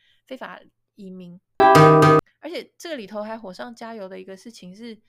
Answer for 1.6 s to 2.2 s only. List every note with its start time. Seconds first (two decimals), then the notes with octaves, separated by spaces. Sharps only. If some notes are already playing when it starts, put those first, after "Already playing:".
Already playing: E4 G4
1.75 D#3
2.02 D#3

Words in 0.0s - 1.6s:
非法移民，